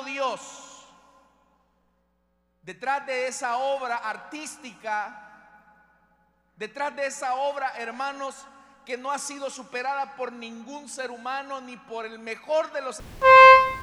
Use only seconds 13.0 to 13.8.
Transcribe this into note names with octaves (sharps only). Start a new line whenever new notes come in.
C5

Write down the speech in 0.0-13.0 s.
Dios. Detrás de esa obra artística, detrás de esa obra, hermanos, que no ha sido superada por ningún ser humano ni por el mejor de los